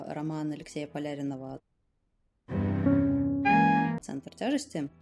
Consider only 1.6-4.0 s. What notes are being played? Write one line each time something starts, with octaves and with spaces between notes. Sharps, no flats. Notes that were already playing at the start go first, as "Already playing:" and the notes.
E2 G2 C3
C#4
E3 G#3 A#3 G#5